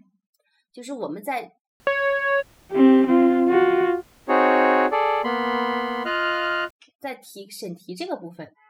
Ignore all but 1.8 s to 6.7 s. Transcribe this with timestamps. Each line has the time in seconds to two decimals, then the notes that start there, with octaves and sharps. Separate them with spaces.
1.87 C#5
2.72 C4 G4
3.07 C4 F4
3.48 F4 F#4
4.29 C4 D#4 F#4 G#4 C#5
4.92 G#4 A4 D5
5.24 A#3 B3 B5 C6
6.05 F4 D#5 F5 F6 F#6